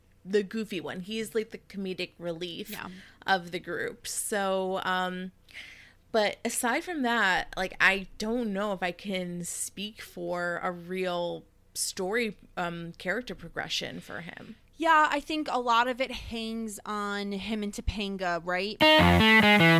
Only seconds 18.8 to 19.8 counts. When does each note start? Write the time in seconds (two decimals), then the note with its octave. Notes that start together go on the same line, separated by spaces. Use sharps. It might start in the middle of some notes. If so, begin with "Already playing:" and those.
18.82 D#4
18.99 F2
19.20 A3
19.43 G#3
19.60 E3